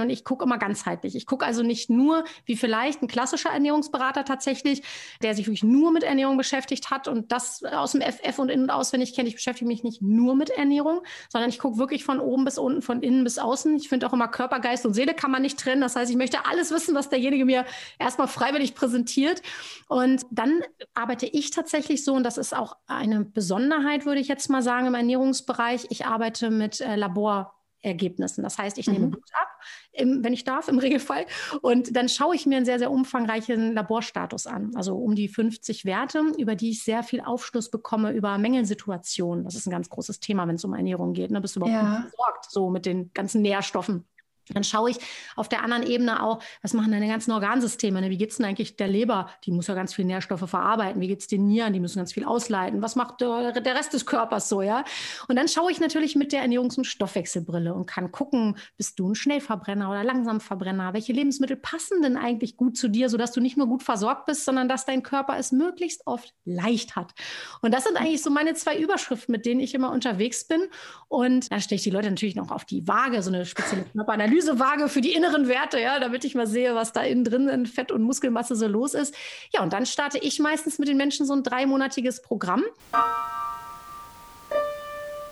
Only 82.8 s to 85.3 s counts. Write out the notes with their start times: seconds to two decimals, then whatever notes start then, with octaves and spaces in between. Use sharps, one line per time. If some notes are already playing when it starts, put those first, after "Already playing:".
82.93 F5 A#5 D6 E6 G6
84.51 D5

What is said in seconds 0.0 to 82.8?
Und ich gucke immer ganzheitlich. Ich gucke also nicht nur, wie vielleicht ein klassischer Ernährungsberater tatsächlich tatsächlich, der sich wirklich nur mit Ernährung beschäftigt hat und das aus dem FF und in- und auswendig kennt. Ich beschäftige mich nicht nur mit Ernährung, sondern ich gucke wirklich von oben bis unten, von innen bis außen. Ich finde auch immer Körper, Geist und Seele kann man nicht trennen. Das heißt, ich möchte alles wissen, was derjenige mir erstmal freiwillig präsentiert. Und dann arbeite ich tatsächlich so, und das ist auch eine Besonderheit, würde ich jetzt mal sagen, im Ernährungsbereich. Ich arbeite mit äh, Labor Ergebnissen. Das heißt, ich nehme mhm. Blut ab, im, wenn ich darf, im Regelfall. Und dann schaue ich mir einen sehr, sehr umfangreichen Laborstatus an. Also um die 50 Werte, über die ich sehr viel Aufschluss bekomme über Mängelsituationen. Das ist ein ganz großes Thema, wenn es um Ernährung geht. Ne? Bist du überhaupt ja. versorgt, so mit den ganzen Nährstoffen? Dann schaue ich auf der anderen Ebene auch, was machen deine ganzen Organsysteme? Ne? Wie geht's denn eigentlich der Leber? Die muss ja ganz viel Nährstoffe verarbeiten. Wie geht's den Nieren? Die müssen ganz viel ausleiten. Was macht der, der Rest des Körpers so, ja? Und dann schaue ich natürlich mit der Ernährungs- und Stoffwechselbrille und kann gucken, bist du ein Schnellverbrenner oder Langsamverbrenner? Welche Lebensmittel passen denn eigentlich gut zu dir, sodass du nicht nur gut versorgt bist, sondern dass dein Körper es möglichst oft leicht hat? Und das sind eigentlich so meine zwei Überschriften, mit denen ich immer unterwegs bin. Und da stelle ich die Leute natürlich noch auf die Waage, so eine spezielle Körperanalyse Analysewaage für die inneren Werte, ja, damit ich mal sehe, was da innen drin in Fett und Muskelmasse so los ist. Ja, und dann starte ich meistens mit den Menschen so ein dreimonatiges Programm.